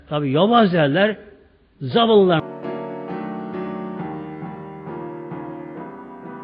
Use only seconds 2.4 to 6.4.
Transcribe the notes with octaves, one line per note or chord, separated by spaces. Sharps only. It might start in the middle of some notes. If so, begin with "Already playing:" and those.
Already playing: D3 F#3 A#3 C#4 E4
D3 F#3 A#3 C#4 E4
F#2 D#3 F#3 A3 D4
F#2 D#3 F#3 A3 D4
D#2 D#3 G3
D#2 D#3 G3
D#2 C#3 F3 A#3 C#4
D#2 C#3 F3 A#3 C#4
C#2 C#3 E3 G3 B3
C#3 E3 G3 B3